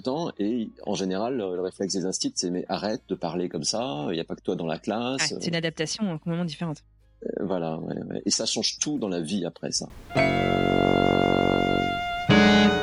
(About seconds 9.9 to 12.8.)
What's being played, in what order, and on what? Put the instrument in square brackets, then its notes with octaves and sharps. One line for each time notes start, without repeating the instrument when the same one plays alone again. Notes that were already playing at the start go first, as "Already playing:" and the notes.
[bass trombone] F#1 [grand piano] C#3 E5 C#7 [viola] F5
[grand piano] F1 F#3 D4 [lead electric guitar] G#3 [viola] G#4 F#5